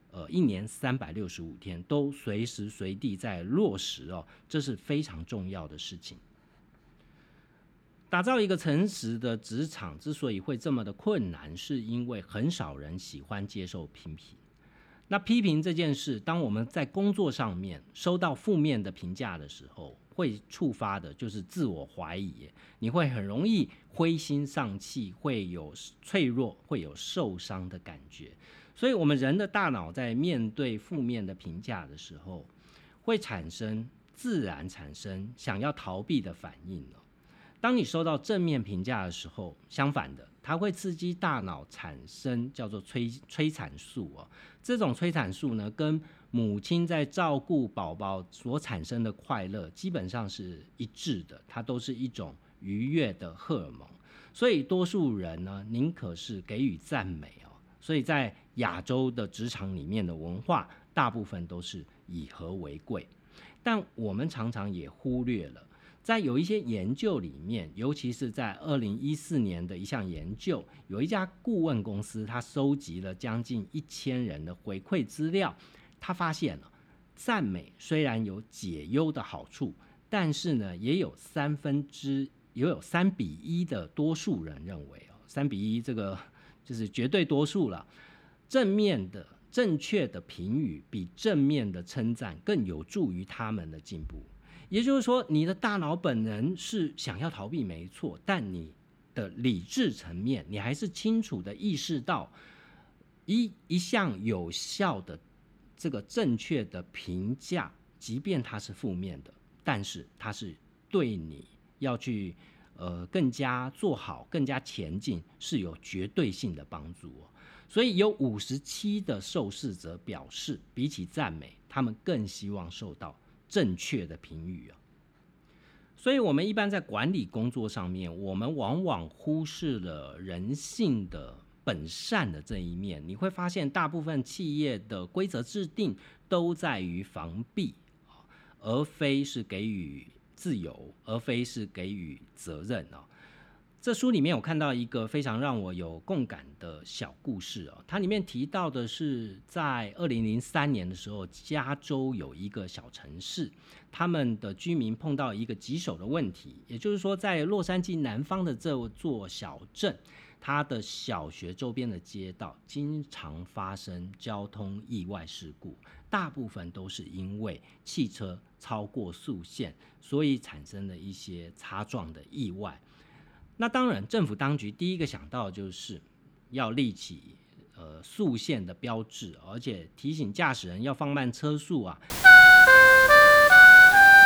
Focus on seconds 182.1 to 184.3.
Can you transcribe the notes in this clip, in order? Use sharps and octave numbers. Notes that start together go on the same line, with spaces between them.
F#5
C5
D5
F#5
G5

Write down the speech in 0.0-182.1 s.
呃，一年三百六十五天都随时随地在落实哦，这是非常重要的事情。打造一个诚实的职场之所以会这么的困难，是因为很少人喜欢接受批评。那批评这件事，当我们在工作上面收到负面的评价的时候，会触发的就是自我怀疑，你会很容易灰心丧气，会有脆弱，会有受伤的感觉。所以，我们人的大脑在面对负面的评价的时候，会产生自然产生想要逃避的反应了。当你收到正面评价的时候，相反的，它会刺激大脑产生叫做催催产素哦。这种催产素呢，跟母亲在照顾宝宝所产生的快乐基本上是一致的，它都是一种愉悦的荷尔蒙。所以，多数人呢，宁可是给予赞美哦。所以在亚洲的职场里面的文化，大部分都是以和为贵，但我们常常也忽略了，在有一些研究里面，尤其是在二零一四年的一项研究，有一家顾问公司，他收集了将近一千人的回馈资料，他发现了赞美虽然有解忧的好处，但是呢，也有三分之也有三比一的多数人认为哦，三比一这个。就是绝对多数了，正面的、正确的评语比正面的称赞更有助于他们的进步。也就是说，你的大脑本能是想要逃避，没错，但你的理智层面，你还是清楚的意识到，一一项有效的这个正确的评价，即便它是负面的，但是它是对你要去。呃，更加做好，更加前进，是有绝对性的帮助哦。所以有五十七的受试者表示，比起赞美，他们更希望受到正确的评语啊。所以，我们一般在管理工作上面，我们往往忽视了人性的本善的这一面。你会发现，大部分企业的规则制定都在于防弊啊，而非是给予。自由，而非是给予责任哦。这书里面有看到一个非常让我有共感的小故事哦。它里面提到的是，在二零零三年的时候，加州有一个小城市，他们的居民碰到一个棘手的问题，也就是说，在洛杉矶南方的这座小镇。它的小学周边的街道经常发生交通意外事故，大部分都是因为汽车超过速限，所以产生了一些擦撞的意外。那当然，政府当局第一个想到就是要立起呃速限的标志，而且提醒驾驶人要放慢车速啊。